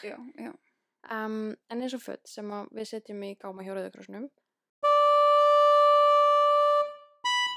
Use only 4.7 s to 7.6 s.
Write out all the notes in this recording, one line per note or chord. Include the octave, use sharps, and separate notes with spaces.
D5
B5